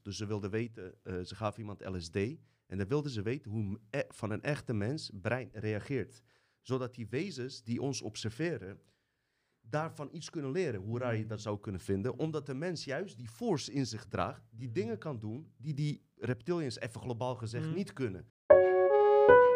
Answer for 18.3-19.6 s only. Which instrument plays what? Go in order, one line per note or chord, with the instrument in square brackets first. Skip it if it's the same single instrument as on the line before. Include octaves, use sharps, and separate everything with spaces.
[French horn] F#4 [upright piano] C#5
[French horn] G#4
[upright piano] B4